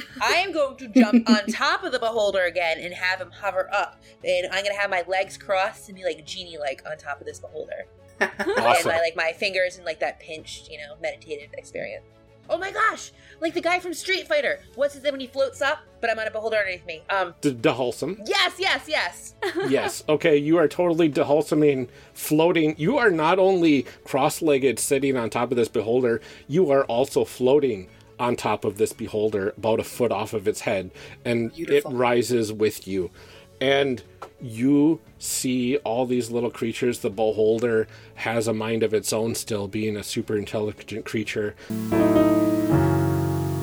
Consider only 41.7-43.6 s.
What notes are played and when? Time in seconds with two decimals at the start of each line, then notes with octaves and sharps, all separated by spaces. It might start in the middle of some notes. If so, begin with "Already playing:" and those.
Already playing: A2 F#3 A3 E4
41.91 A2 F#3 A3 E4
42.00 D#4
42.15 D#4
42.70 F#2 C#3 E3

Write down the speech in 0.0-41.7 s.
I am going to jump on top of the beholder again and have him hover up. And I'm gonna have my legs crossed and be like genie like on top of this beholder. And my like my fingers in like that pinched, you know, meditative experience. Oh my gosh! Like the guy from Street Fighter. What's his name when he floats up? But I'm on a beholder underneath me. Um D- Dhalsim. Yes, yes, yes. yes. Okay, you are totally Dhalsiming, floating. You are not only cross-legged sitting on top of this beholder, you are also floating on top of this beholder about a foot off of its head and Beautiful. it rises with you. And you see all these little creatures. The beholder has a mind of its own still, being a super intelligent creature,